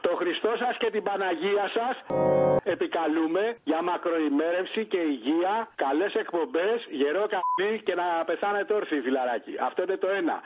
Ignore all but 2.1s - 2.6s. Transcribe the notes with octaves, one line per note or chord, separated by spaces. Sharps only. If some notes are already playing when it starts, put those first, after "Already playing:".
Already playing: G2 D3 F#3 C4 D#4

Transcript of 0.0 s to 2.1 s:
Το Χριστό σας και την Παναγία σας